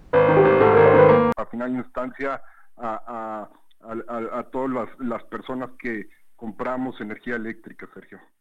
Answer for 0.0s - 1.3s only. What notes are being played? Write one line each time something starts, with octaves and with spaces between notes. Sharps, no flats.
G#1 B4
D#3
G4
G#1
G#2 A4
G#1 A#4
C5
D#3 B4
A#3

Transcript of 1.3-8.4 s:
a final instancia a, a todas las personas que compramos energía eléctrica, Sergio